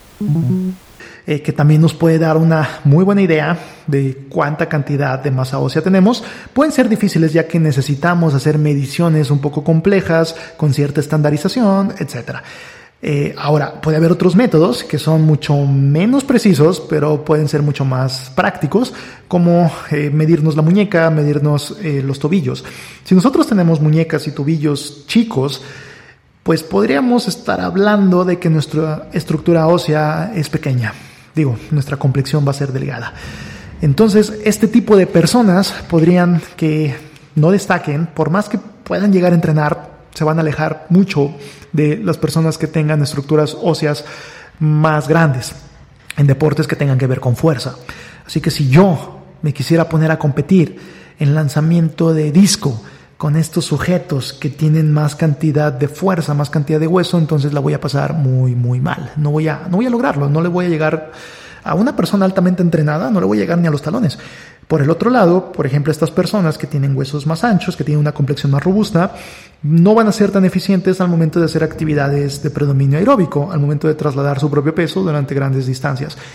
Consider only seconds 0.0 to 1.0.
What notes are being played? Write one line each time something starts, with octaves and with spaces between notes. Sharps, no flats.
G#3
D3
E3
B2
F#3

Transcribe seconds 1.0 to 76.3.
eh, que también nos puede dar una muy buena idea de cuánta cantidad de masa ósea tenemos. Pueden ser difíciles ya que necesitamos hacer mediciones un poco complejas, con cierta estandarización, etcétera. Eh, ahora, puede haber otros métodos que son mucho menos precisos, pero pueden ser mucho más prácticos, como eh, medirnos la muñeca, medirnos eh, los tobillos. Si nosotros tenemos muñecas y tobillos chicos, pues podríamos estar hablando de que nuestra estructura ósea es pequeña. Digo, nuestra complexión va a ser delgada. Entonces, este tipo de personas podrían que no destaquen, por más que puedan llegar a entrenar se van a alejar mucho de las personas que tengan estructuras óseas más grandes en deportes que tengan que ver con fuerza. Así que si yo me quisiera poner a competir en lanzamiento de disco con estos sujetos que tienen más cantidad de fuerza, más cantidad de hueso, entonces la voy a pasar muy, muy mal. No voy a, no voy a lograrlo, no le voy a llegar a una persona altamente entrenada, no le voy a llegar ni a los talones. Por el otro lado, por ejemplo, estas personas que tienen huesos más anchos, que tienen una complexión más robusta, no van a ser tan eficientes al momento de hacer actividades de predominio aeróbico, al momento de trasladar su propio peso durante grandes distancias.